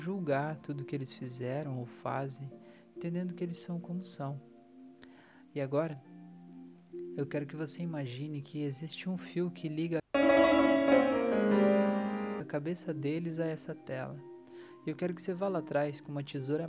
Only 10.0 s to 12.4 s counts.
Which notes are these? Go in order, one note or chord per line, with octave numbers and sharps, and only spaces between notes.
C#4
E4
C#4
E4
C#4
E4
C#4
C#4
C4
A#3
G#3
G3